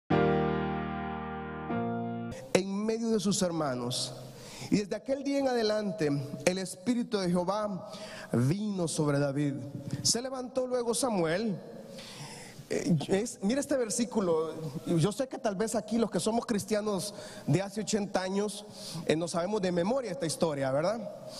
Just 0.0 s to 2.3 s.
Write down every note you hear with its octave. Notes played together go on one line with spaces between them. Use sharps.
D#2 D#3 G3 A#3 F4
A#2 F3 A#3 F4